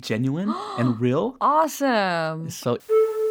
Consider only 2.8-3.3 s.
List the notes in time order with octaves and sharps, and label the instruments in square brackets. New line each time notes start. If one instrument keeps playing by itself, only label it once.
[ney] A4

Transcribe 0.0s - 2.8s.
genuine and real. Awesome. So